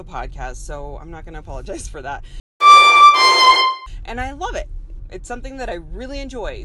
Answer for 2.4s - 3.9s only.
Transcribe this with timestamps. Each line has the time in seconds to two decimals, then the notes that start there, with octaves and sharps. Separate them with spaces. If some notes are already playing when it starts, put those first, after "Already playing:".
2.62 D6
3.16 C6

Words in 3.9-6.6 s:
And I love it. It's something that I really enjoy.